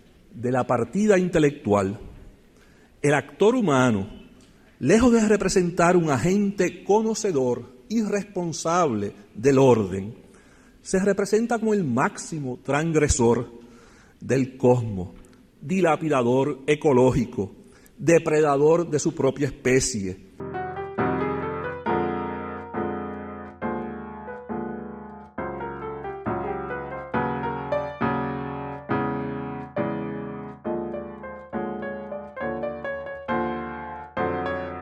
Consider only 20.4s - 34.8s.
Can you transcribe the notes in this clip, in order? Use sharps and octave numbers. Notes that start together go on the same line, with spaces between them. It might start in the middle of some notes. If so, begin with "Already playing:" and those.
Already playing: F2 C3 D#3 G3
F#4
G4
F2 C3 D#3 G3 F#4
G#4
A4
B4
F2 D3 F3 G#3 A#4
F2 D3 F3 G#3
D#2 D3 F3 G#3 C5
B4
D#2 D3 F3 G#3
C#2 C#3 F#3 C5
A#4
A4
G4
C#2 C#3 F#3 F4
G#4
G4
B4
C5
D#2 C#3 F#3 B4
A#4
D5
D#2 C#3 F#3
E2 C#3 E3 G#3
E2 C#3 E3 G#3 D5
D#2 D3 F3 G#3 D#5
D5
C5
D#2 D3 F3 G#3 C#5
C#5
D5
C5
D#2 D3 F3 C#5
D5
C#5
C#5
D#2 D3 F3 C5
F2 D3 F#3 C5
C#5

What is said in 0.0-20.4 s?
de la partida intelectual, el actor humano, lejos de representar un agente conocedor y responsable del orden, se representa como el máximo transgresor del cosmos, dilapidador ecológico, depredador de su propia especie,